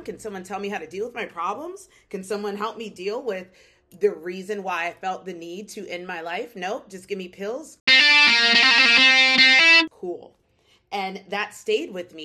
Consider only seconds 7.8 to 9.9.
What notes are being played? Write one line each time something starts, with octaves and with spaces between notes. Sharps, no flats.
C4
D4
A#3
A#3
C4
A#3
C4
A#3
C4
C4
E4